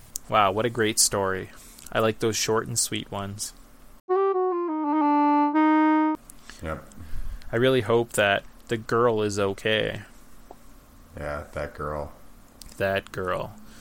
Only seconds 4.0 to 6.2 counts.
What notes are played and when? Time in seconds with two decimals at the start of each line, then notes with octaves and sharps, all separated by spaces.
4.10 F#4
4.16 G4
4.34 F#4
4.52 F4
4.68 D#4
4.85 D4
4.94 D#4
5.02 D4
5.54 D#4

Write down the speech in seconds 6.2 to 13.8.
Yep. I really hope that the girl is okay. Yeah, that girl. That girl.